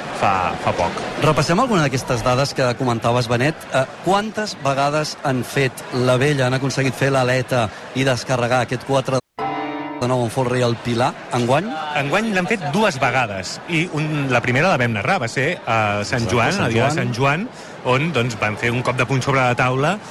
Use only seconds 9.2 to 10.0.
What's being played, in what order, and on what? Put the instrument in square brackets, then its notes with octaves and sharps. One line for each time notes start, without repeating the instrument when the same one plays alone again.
[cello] D3 [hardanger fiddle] D#4 E4 [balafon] A4 G5 [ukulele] B4 F5 B5